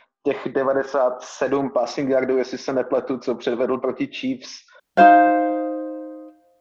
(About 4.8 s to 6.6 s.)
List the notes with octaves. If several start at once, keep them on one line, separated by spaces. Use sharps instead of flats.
D#4 F4 C5 F5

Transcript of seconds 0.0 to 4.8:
těch 97 passing yardů, jestli se nepletu, co předvedl proti Chiefs,